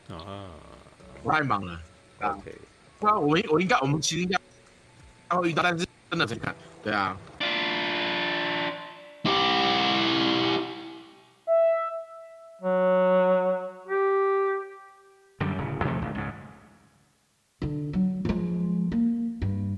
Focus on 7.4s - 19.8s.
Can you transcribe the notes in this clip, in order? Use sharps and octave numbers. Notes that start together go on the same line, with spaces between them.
D4 F4
E4 G4
E5
F#3
G4
F#2 D3 G3
D1 C#3
D#2 C3 F3 A3
G#1 D2
C#2 G#2
D3 D4
F#3
F3 G#3
A#3
G2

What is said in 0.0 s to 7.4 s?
啊，我太忙了。OK，不然我们我应该我们其实应该会遇到，但是真的去看，对啊，